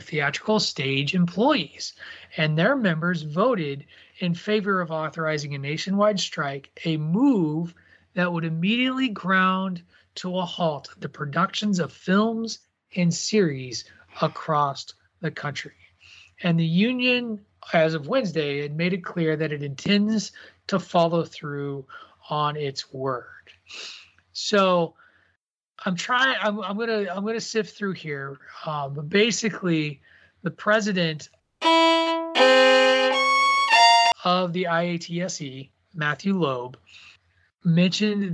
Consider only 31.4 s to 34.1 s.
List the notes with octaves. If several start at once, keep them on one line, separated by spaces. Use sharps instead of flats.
E4
C4 G#4
C#6
F5 A#5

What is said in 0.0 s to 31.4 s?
Theatrical Stage Employees, and their members voted in favor of authorizing a nationwide strike, a move that would immediately ground to a halt the productions of films and series across the country. And the union, as of Wednesday, had made it clear that it intends to follow through on its word. So I'm trying. I'm, I'm gonna I'm gonna sift through here. Um, but basically, the president